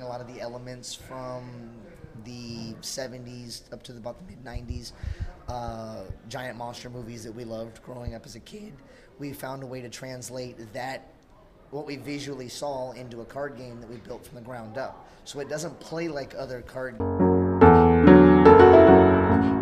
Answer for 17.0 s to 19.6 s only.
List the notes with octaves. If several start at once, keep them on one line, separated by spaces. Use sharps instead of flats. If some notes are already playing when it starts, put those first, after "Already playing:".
Already playing: F#1
F#2 F#3
E2 A4
D3 F#3
F#1 A4
F#4
E4
F#2 F#3 F#4
A1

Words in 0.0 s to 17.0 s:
a lot of the elements from the 70s up to about the mid 90s uh, giant monster movies that we loved growing up as a kid. We found a way to translate that what we visually saw into a card game that we built from the ground up. So it doesn't play like other card